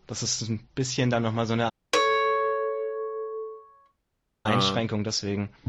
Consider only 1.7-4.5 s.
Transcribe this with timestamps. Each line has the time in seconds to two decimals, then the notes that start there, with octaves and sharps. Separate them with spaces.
1.93 A4 C#5